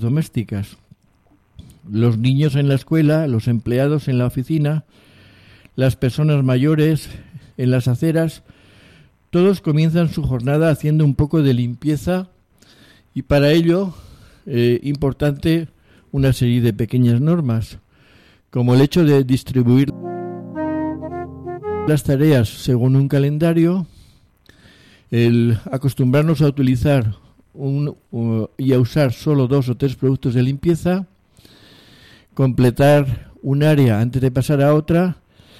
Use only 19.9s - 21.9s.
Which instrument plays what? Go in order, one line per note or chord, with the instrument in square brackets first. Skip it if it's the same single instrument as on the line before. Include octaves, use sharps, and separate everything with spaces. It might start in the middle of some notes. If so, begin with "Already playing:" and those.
Already playing: [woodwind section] A#2 F3 G#3 C4
F4
F2 C3 D#3 C4 D#4
D#4
F4
F4
F2 F3 G#3 G#4